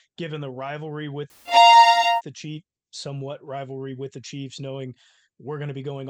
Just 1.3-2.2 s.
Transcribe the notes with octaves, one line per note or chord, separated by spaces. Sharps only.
F5 A#5